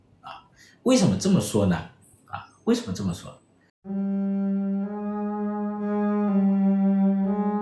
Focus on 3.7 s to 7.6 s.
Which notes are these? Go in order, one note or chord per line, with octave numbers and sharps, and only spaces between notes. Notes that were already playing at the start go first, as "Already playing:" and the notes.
G3
G#3
G#3
G3
G#3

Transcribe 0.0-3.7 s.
啊。为什么这么说呢？啊，为什么这么说？